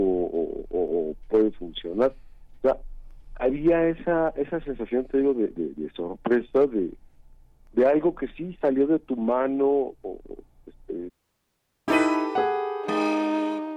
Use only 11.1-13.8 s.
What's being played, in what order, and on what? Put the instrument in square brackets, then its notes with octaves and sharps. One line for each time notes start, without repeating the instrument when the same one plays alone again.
[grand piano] D#4 E4 [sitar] G4 A4 B4
[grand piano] G#4 F#5
[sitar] G#3 [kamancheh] D#4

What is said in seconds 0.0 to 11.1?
o, puede funcionar. Había esa esa sensación, te digo, de, de, sorpresa, de, de algo que sí salió de tu mano o, este,